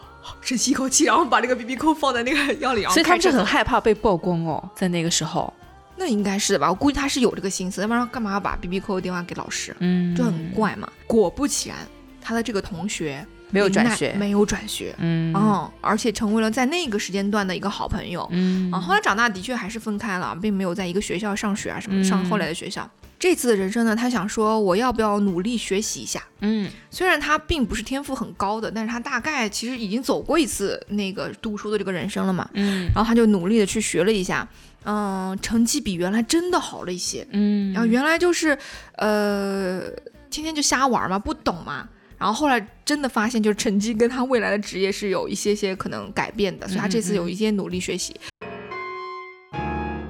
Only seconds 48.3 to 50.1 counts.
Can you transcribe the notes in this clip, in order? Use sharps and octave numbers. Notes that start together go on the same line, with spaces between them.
E1 B1 D#7
F#4 C6
D2 D#3 F3 F#3 G#5